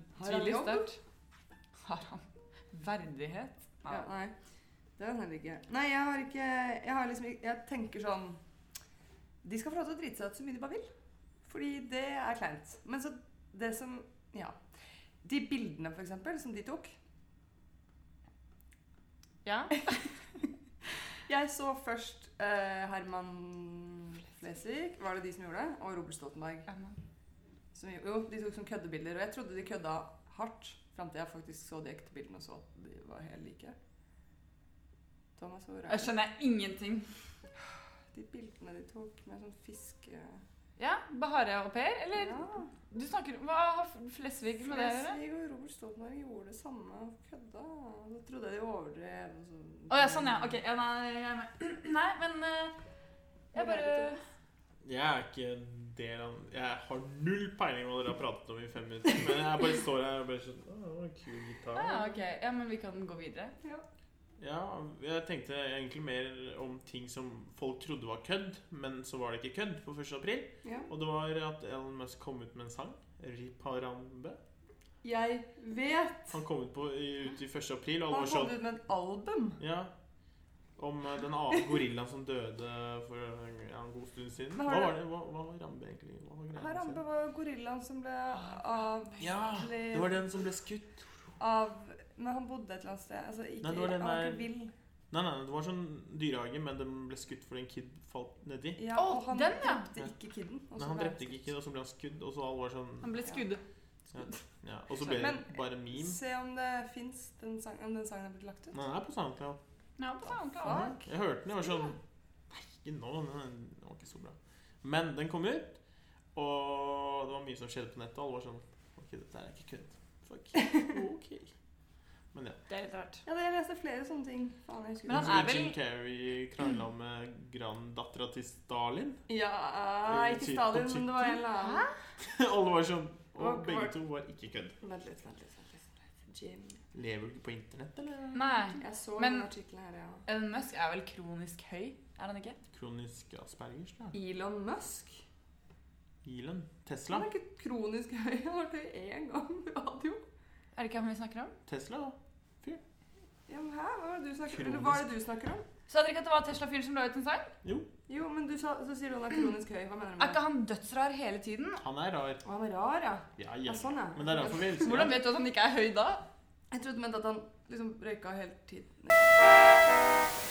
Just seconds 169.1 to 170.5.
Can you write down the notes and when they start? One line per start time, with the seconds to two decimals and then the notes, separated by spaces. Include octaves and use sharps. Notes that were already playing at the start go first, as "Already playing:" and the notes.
Already playing: E5
169.38 A#3 E4 G4
169.85 B3 D#4 G4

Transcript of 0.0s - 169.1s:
tviler sterkt. Har han verdighet? Ja, nei. Det er heller ikke. Nei, jeg har ikke Jeg har liksom Jeg tenker sånn De skal få lov til å drite seg ut så mye de bare vil. Fordi det er kleint. Men så det som Ja. De bildene, for eksempel, som de tok Ja. Jeg så først uh, Herman Flesvig, var det de som gjorde det? Og Robert Stoltenberg. Som, jo, de tok sånn køddebilder. Og jeg trodde de kødda hardt fram til jeg faktisk så de ekte bildene og så at de var helt like. Er Jeg skjønner ingenting. de bildene de tok med sånn fiske... Ja, Bahare au pair, eller? Ja. Du snakker Hva har Flesvig med det å gjøre? Flesvig og Robert Stoltenberg gjorde det samme og kødda. Så trodde jeg de overdrev. og så- Å ja, sånn ja. Ok. Ja, nei, jeg er med. Nei, men eh, jeg bare Jeg er ikke en del av Jeg har null peiling hva dere har pratet om i fem minutter. Men jeg bare står her og bare sånn Å, kul gitar. Ja, ok. Ja, men vi kan gå videre. Ja. Ja, jeg tenkte egentlig mer om ting som folk trodde var kødd, men så var det ikke kødd på 1. april. ja. Og det var at Elon Musk kom ut med en sang. Riparambe. Jeg vet! Han kom ut, på, ut i 1. april, Han kom sånn ut med et album. Ja. Om eh, den gorillaen som døde for ja, en god stund siden. Hva var det? Hva, hva var Rambe egentlig? Var Harambe var gorillaen som ble av... Ja! Det var den som ble skutt. av Men han bodde et eller annet sted. Altså, ikke, Nei, det var den han der- ikke vill. Nei, nei, det var sånn dyrehage, men den ble skutt fordi en kid falt nedi. Ja, og han den, ja. drepte ikke kiden. og Nei, han drepte ikke kiden, og så ble han skudd, og så alle var sånn Han ble skudd. Ja, Og så ble det bare meme. Se om det fins om den sangen er blitt lagt ut. Nei, den er på SoundCloud. Ja, på SoundCloud. Jeg hørte den, jeg var sånn Nei, ikke nå. Den den var ikke så bra. Men den kom ut, og det var mye som skjedde på nettet, og alle var sånn Ok, dette er ikke kødd. Fuck. Ok. Men ja. Det er litt rart. Ja, det- jeg leste flere sånne ting. Faen, jeg husker Men han er vel- Jim Carrey krangla med granddattera til Stalin. Ja, ikke Stalin, men det var en eller annen. Alle var sånn Og begge to var ikke kødd. Vent litt, vent litt. vent litt. Jim Lever du ikke på internett, eller? Nei. Jeg så Men- den artikkelen her, ja. Elon Musk er vel kronisk høy? Er han ikke? Kronisk aspergers, da. Elon Musk? Elon. Han er ikke kronisk høy. Han har vært høy én gang på radio. Er det ikke han vi snakker om? Tesla, da. Ja, men hæ? Hva er det du snakker om? Eller hva er det du snakker om? Sa dere ikke at det var Tesla-fyren som la ut en sang? Jo, Jo, men du sa, så sier du han er kronisk høy. Hva mener du Er med det? ikke han dødsrar hele tiden? han er rar. Å, Han er rar, ja. Ja, Ja, ja. sånn, ja. Men det er derfor vi elsker Hvordan ham. vet du at han ikke er høy da? Jeg trodde du mente at han liksom røyka hele tiden.